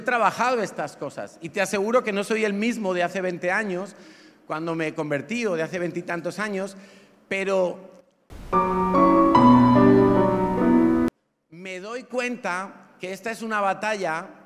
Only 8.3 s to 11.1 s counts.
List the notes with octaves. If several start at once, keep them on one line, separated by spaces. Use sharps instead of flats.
F#3 D6
C#4 E4 C#6
B2 B5
G3 D4
F#3
B3 E4